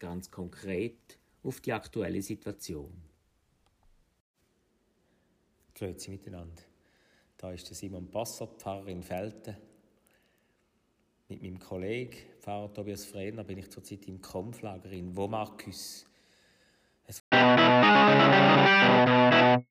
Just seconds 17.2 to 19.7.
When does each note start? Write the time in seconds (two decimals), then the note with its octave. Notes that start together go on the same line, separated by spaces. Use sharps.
17.33 B2 G4
17.58 B2 E4
17.83 G#3 D#4
17.95 C#4
18.07 C#3 D#4
18.19 E4
18.32 G3 G4
18.49 D#4
18.57 G3
18.66 G4
18.82 B2
19.07 B2
19.32 B2 E4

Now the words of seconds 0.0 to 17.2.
ganz konkret auf die aktuelle Situation. Grüezi miteinander. Da ist der Simon Passer, Pfarrer in Felten. Mit meinem Kollegen, Pfarrer Tobias Fredner, bin ich zurzeit im Kampflager in Womarküs. Ein